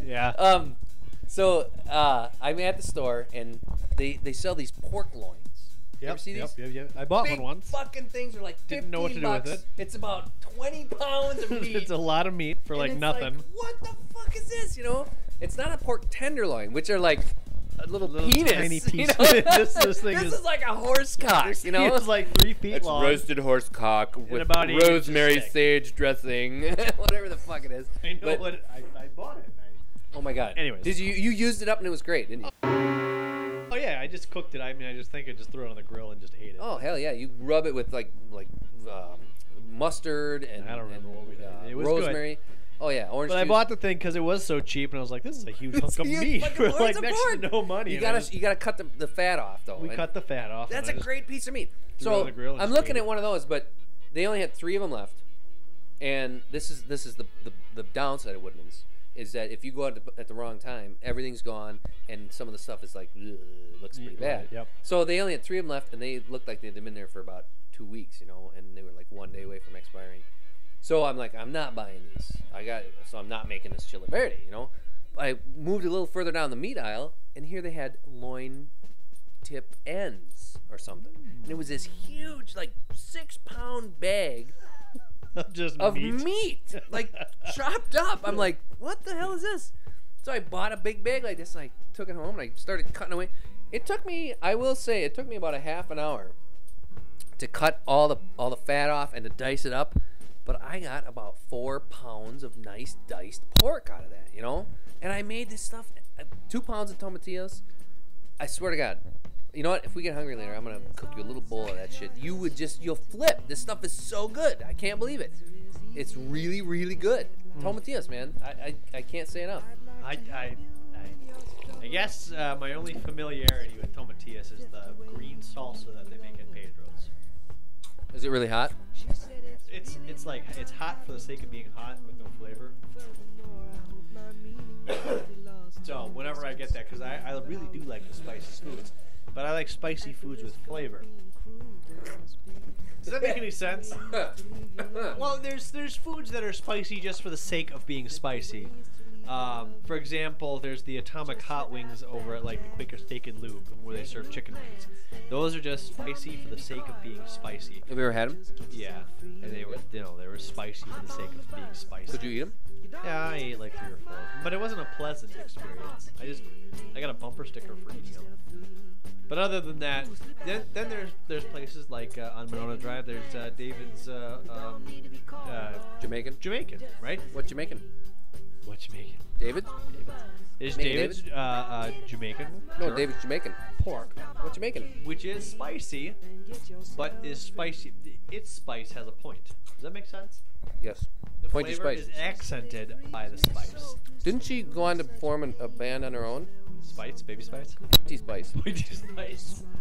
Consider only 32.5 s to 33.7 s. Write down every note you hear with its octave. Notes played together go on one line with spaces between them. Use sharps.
C3 C#4